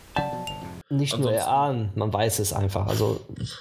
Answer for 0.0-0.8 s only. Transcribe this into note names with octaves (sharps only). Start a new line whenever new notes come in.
G2 C#3 F#3 D5 F#5 A5
B2 F3 F#3
G1 C3 F7
F2 G#2 C3